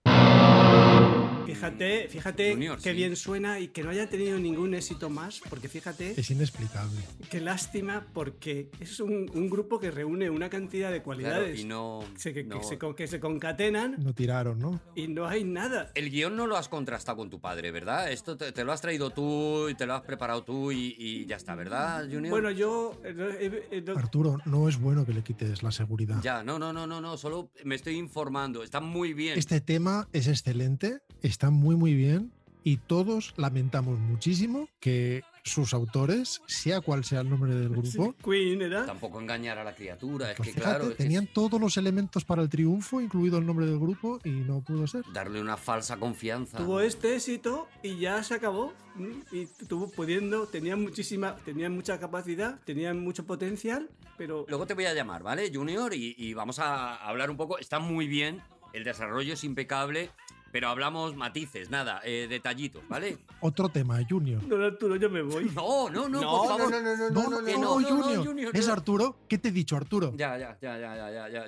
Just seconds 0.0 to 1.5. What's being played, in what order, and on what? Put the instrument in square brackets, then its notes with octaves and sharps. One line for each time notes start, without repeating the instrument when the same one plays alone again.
[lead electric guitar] B1 A#2